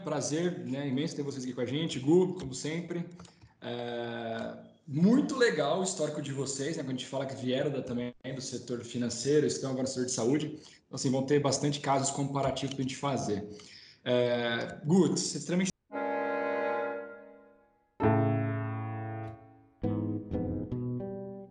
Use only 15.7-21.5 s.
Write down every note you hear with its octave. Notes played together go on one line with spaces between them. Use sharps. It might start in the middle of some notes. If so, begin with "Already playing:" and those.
G2 A#2 G#3 C#4
A2 C#3 A4
G#2 E3 B3
E1 F2 G#2 B3
B2
G3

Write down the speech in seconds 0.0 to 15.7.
prazer né, imenso ter vocês aqui com a gente. Gu, como sempre. É, muito legal o histórico de vocês, né? Quando a gente fala que vieram da, também do setor financeiro, estão agora no setor de saúde. Então, assim, vão ter bastante casos comparativos para a gente fazer. É, Gu, extremamente